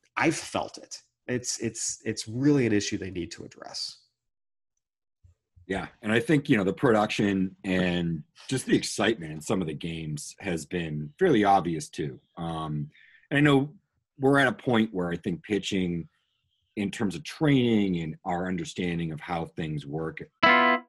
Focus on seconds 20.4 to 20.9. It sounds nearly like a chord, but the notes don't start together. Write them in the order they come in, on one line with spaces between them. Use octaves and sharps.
E4 B3 F4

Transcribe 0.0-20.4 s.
I've felt it. It's it's it's really an issue they need to address. Yeah, and I think you know the production and just the excitement in some of the games has been fairly obvious too. Um, and I know we're at a point where I think pitching, in terms of training and our understanding of how things work